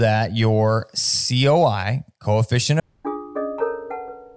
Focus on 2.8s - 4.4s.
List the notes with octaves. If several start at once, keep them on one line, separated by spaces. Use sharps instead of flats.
D4 F4 G#4 D#6
C#4 G#4 D5 D#5 D#6
A4 A#4 C#5 A5 A#5
B4 F#5 A5
B4